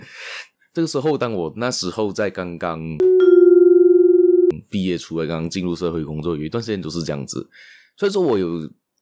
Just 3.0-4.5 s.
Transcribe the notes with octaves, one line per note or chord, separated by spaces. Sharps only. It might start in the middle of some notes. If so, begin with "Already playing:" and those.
Already playing: F#4
F4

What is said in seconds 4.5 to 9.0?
毕业出来，刚刚进入社会工作，有一段时间都是这样子。所以说我有